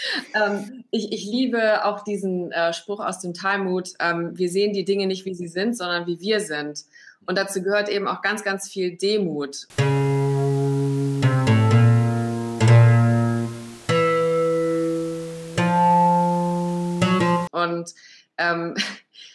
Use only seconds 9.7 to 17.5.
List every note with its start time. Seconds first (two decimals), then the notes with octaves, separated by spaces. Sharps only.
9.78 C#3
11.22 C3
11.47 A2
11.71 A#2
12.61 A2
12.68 A#2
13.89 E3
15.58 F3
17.02 F#3
17.20 F3